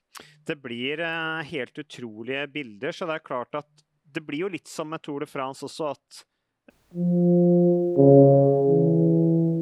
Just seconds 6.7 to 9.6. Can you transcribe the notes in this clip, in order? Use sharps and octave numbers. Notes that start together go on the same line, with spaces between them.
F3
C#3
E3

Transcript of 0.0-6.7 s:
Det blir uh, helt utrolige bilder, så det er klart at det blir jo litt som med Tour de France også, at Eh,